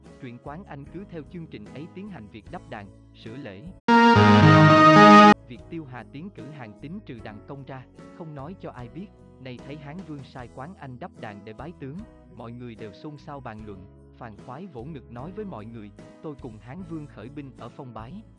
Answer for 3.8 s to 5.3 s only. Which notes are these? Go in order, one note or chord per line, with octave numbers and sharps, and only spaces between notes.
A#3
G#2
D#3
D#4
G#3